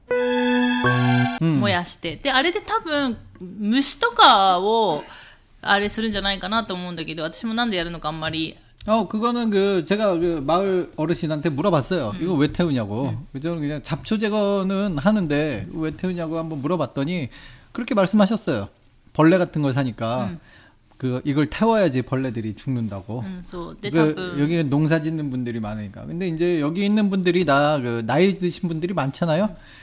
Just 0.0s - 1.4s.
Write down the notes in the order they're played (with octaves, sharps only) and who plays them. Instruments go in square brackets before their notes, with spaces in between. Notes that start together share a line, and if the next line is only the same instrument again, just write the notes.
[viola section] B3 [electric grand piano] B4 [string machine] A5 G#6
[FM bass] B2 [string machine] F5 G5 [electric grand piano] C#6 G6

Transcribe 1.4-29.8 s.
うん燃やして。で、あれで多分、虫とかを、 あれするんじゃないかなと思うんだけど、私もなんでやるのかあんまり 어, 그거는 그, 제가 그 마을 어르신한테 물어봤어요. 음. 이거 왜 태우냐고. 저는 그냥 잡초 제거는 하는데 왜 태우냐고 한번 물어봤더니 그렇게 말씀하셨어요. 벌레 같은 걸 사니까 음. 그, 이걸 태워야지 벌레들이 죽는다고. うん、そう。 で、多 그, 分、 여기 농사 짓는 분들이 많으니까. 근데 이제 여기 있는 분들이 다 그 나이 드신 분들이 많잖아요.